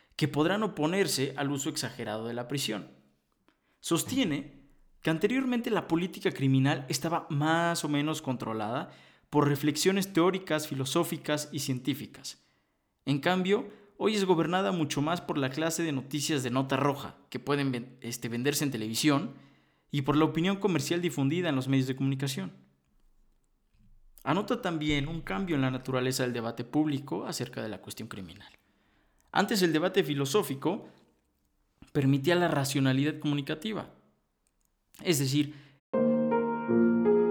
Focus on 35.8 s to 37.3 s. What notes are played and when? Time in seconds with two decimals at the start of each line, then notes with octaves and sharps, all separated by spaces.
35.93 D#3 A#3 C5
36.31 A#4
36.68 A#2 F3 A#3
37.05 G#4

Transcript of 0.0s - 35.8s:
que podrán oponerse al uso exagerado de la prisión. Sostiene que anteriormente la política criminal estaba más o menos controlada por reflexiones teóricas, filosóficas y científicas. En cambio, hoy es gobernada mucho más por la clase de noticias de nota roja que pueden este, venderse en televisión y por la opinión comercial difundida en los medios de comunicación. Anota también un cambio en la naturaleza del debate público acerca de la cuestión criminal. Antes el debate filosófico permitía la racionalidad comunicativa, es decir,